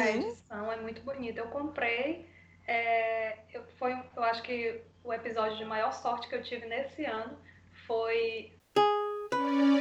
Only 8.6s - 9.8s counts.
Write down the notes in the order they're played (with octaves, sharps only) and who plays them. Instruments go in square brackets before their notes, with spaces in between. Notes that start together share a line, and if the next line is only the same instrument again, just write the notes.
[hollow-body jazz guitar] G#4
[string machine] C#4 D5 [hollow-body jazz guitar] B4